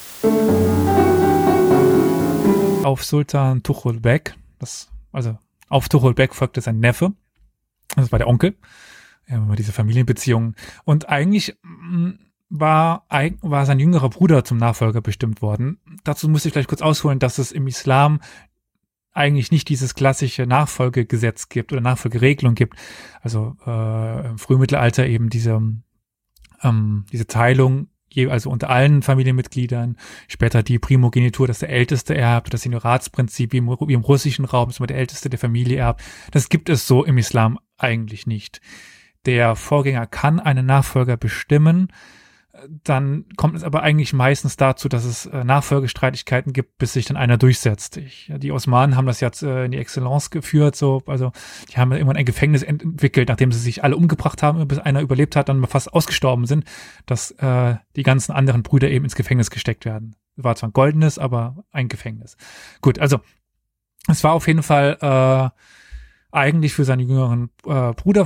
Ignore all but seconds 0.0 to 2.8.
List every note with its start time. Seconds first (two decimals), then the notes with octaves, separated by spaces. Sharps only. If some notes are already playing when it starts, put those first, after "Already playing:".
0.24 D3 A3
0.48 F#2
0.73 D3
0.87 G4
0.97 E3 F#4
1.22 G2 G4
1.47 E3 F#4
1.71 C#3 F#4
1.95 E3
2.19 D2
2.44 E3 G3